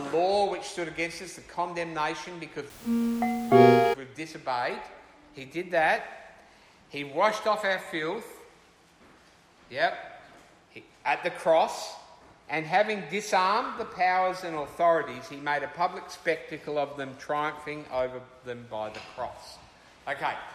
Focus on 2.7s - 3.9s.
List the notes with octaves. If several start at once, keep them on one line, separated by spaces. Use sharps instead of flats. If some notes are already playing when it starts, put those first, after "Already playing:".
A#3
F#5
B2 G4 G#4 A#4 F5